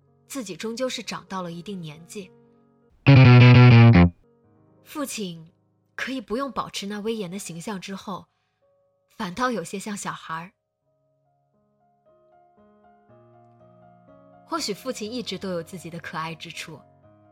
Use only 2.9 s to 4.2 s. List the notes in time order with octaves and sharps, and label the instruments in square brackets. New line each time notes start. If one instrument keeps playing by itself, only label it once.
[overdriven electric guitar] C#3
C3
B2
B2
B2
A#2
F2